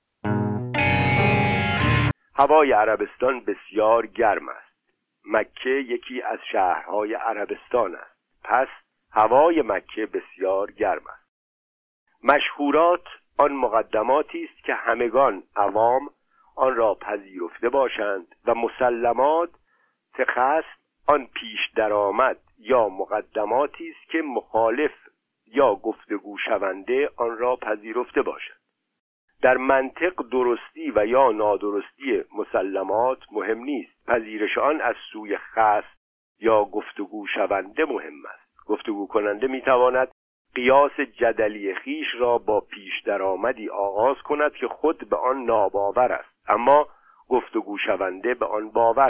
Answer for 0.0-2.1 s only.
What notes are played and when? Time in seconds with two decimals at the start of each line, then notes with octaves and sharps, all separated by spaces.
0.25 G#2 B2
0.75 F#1 F#2 B2 D4 F5 G#5
1.16 G#1 G3 G#4
1.78 D#2 A#2 D3 G#3 F4